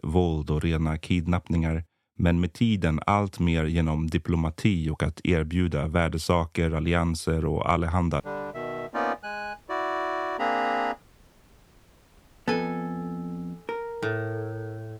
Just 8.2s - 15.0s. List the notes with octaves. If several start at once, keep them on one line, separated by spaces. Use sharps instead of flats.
D3 G3 D4
B2 D#3 E5
A#3 B3 C#4 D#4 F4 D5
G#3 G#5 F#6
E4 F#4 D5
A#3 C4 D4 G#4 A#5 B5
F2 B3 A4 G#5
A#4
A2